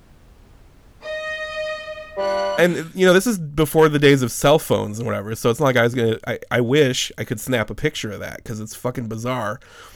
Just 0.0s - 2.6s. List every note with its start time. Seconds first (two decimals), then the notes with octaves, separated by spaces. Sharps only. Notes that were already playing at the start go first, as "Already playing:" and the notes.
1.03 D#5
2.17 G3 F4 F#6